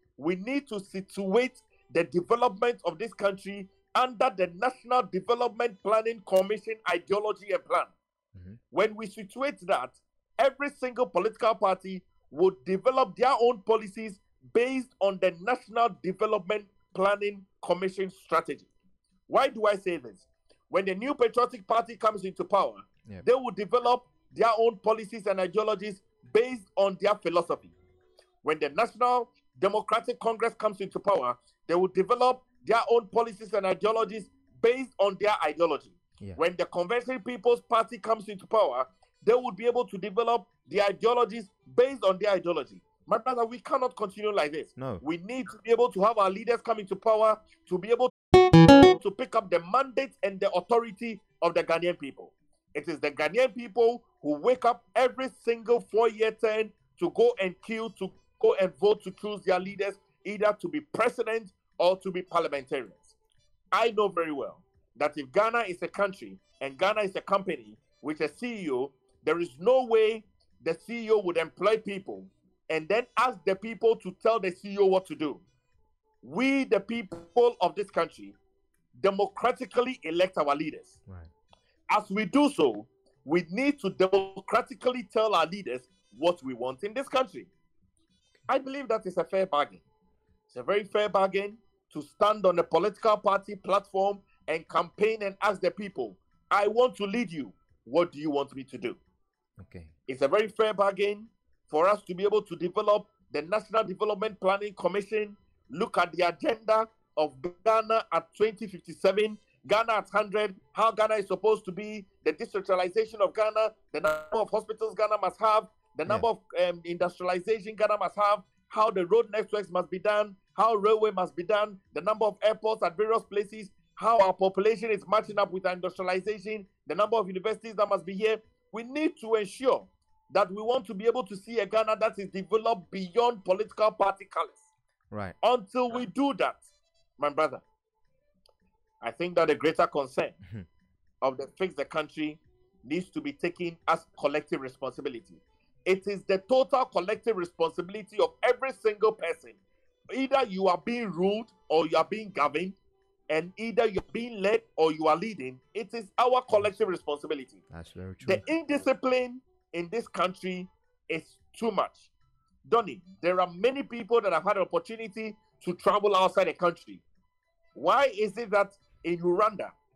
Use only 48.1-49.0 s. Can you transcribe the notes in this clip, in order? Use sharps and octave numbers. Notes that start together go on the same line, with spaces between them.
F#4
E3
C#4
F#4